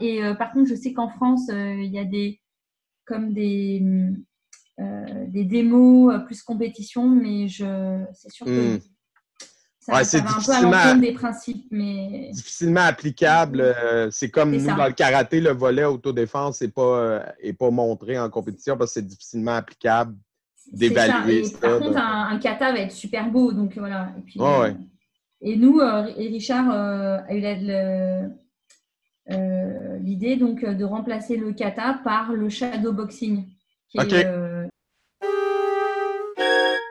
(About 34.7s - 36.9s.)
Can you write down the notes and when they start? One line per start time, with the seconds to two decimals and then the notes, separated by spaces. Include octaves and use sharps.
35.23 G4 G#4
36.38 D#4 F#4 A#4 C5 G#6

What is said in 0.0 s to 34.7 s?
Et euh, par contre, je sais qu'en France, il y a des, comme des, des démos plus compétition, mais je, c'est sûr que Hmm. Ça, Ouais, c'est difficilement- des principes. Mais difficilement applicable. euh, c'est comme C'est nous, ça. dans le karaté, le volet autodéfense n'est pas, euh, est pas montré en compétition parce que c'est difficilement applicable. d'évaluer ça. Et ça, par donc. contre, un, un kata va être super beau. Donc voilà. Et, puis, Ouais, ouais. et nous, euh, et Richard euh, a eu euh, l'idée donc euh, de remplacer le kata par le shadow boxing, qui Ok. est euh,